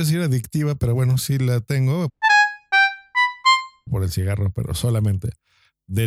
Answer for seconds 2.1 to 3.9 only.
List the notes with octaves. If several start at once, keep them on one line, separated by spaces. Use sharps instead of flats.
A5
G#5
G5
B5
C6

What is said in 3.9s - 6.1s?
por el cigarro, pero solamente. De